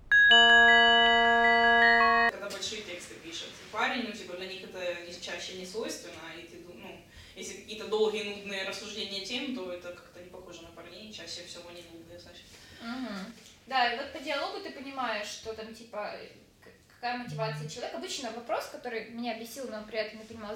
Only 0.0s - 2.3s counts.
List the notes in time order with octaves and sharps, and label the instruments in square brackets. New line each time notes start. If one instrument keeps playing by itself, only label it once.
[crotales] G#6
[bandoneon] A#3 [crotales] F#7
[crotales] G#6
B6
G#6
F#7
G#6
B6
G#6
A#6
C#6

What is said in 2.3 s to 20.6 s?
когда большие тексты пишет. Парень, ну, типа, для них это чаще не свойственно, и ты, ну, если какие-то долгие, нудные рассуждения тем, то это как-то не похоже на парней, чаще всего не нудные, значит. Угу. Да, и вот по диалогу ты понимаешь, что там, типа, какая мотивация человека. Обычно вопрос, который меня бесил, но при этом не понимала,